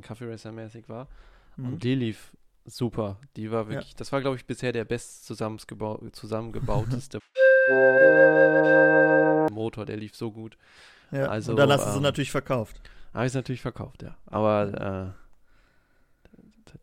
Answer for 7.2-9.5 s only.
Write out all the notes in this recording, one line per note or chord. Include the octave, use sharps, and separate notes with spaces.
C5
C3
D#3
C5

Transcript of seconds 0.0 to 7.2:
Kaffee Racer-mäßig war. Mhm. Und die lief super. Die war wirklich, ja. das war, glaube ich, bisher der best zusammengebauteste